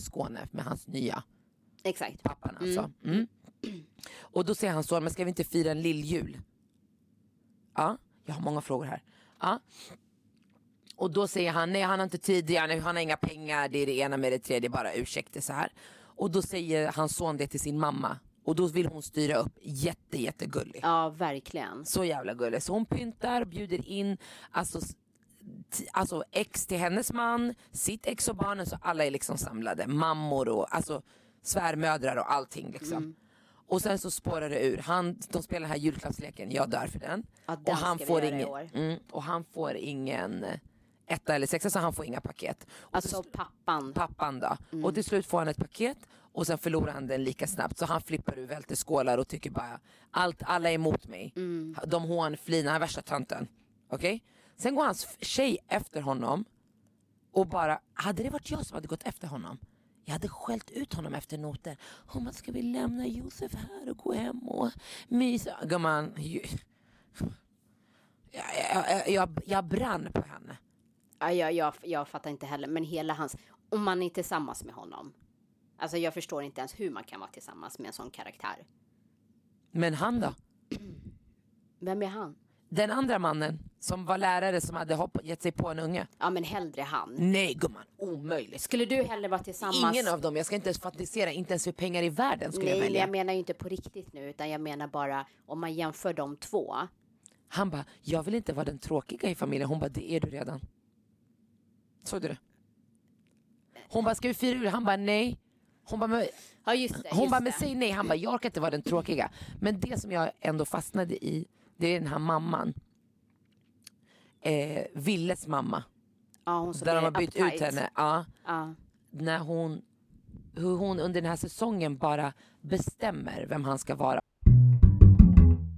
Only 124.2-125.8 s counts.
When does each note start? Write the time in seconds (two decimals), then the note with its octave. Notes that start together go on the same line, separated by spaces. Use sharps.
124.46 B2
124.83 G2
125.01 G2
125.19 F2
125.37 E2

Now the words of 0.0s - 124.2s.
Skåne med hans nya Exakt. pappan alltså. Mm. Och då säger hans son, men ska vi inte fira en lilljul? Ja, jag har många frågor här. Ja. Och då säger han, nej han har inte tid, han har inga pengar, det är det ena med det tredje, bara ursäkta så här. Och då säger hans son det till sin mamma. Och då vill hon styra upp, jätte jättegullig. Ja, verkligen. Så jävla gullig. Så hon pyntar, bjuder in, alltså alltså ex till hennes man, sitt ex och barnen, så alla är liksom samlade. Mammor och alltså svärmödrar och allting liksom. Mm. Och sen så spårar det ur. Han, de spelar den här julklappsleken, jag dör för den. Ja, den och, han får ingen, mm, och han får ingen eh, etta eller sexa så han får inga paket. Och Alltså pappan. pappan då. Och till slut får han ett paket och sen förlorar han den lika snabbt. Så han flippar ur, välter skålar och tycker bara allt, alla är emot mig. De hånflinar, han är värsta tönten. Okej? Sen går hans tjej efter honom och bara, hade det varit jag som hade gått efter honom jag hade skällt ut honom efter noter. Hon bara, ska vi lämna Josef här och gå hem och mysa? Gumman, jag, jag, jag, jag, jag brann på henne. Ja, jag, jag, jag fattar inte heller, men hela hans, om man är tillsammans med honom. Alltså jag förstår inte ens hur man kan vara tillsammans med en sån karaktär. Men han då? Vem är han? Den andra mannen som var lärare som hade hopp, gett sig på en unge. Ja men hellre han. Nej gumman, omöjligt. Skulle du hellre vara tillsammans? Ingen av dem, jag ska inte ens fantisera, inte ens för pengar i världen skulle Nej, jag välja. jag menar ju inte på riktigt nu, utan jag menar bara om man jämför de två. Han bara, jag vill inte vara den tråkiga i familjen. Hon bara, det är du redan. Såg du det? Hon bara, ska vi fira jul? Han bara, nej. Hon bara, men, Ja just det. hon just bara men säg nej. Han bara, jag orkar inte vara den tråkiga. Men det som jag ändå fastnade i, det är den här mamman. Eh, Villes mamma. ja, hon som Där de har bytt uptight. ut henne. Ja. Ja. när hon hur hon under den här säsongen bara bestämmer vem han ska vara.